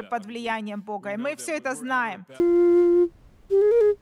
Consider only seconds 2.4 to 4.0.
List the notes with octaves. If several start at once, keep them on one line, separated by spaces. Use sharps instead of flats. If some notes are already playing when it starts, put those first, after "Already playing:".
Already playing: F4
G4
G#4
A#4
G#4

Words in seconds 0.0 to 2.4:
под влиянием Бога. И мы все это знаем.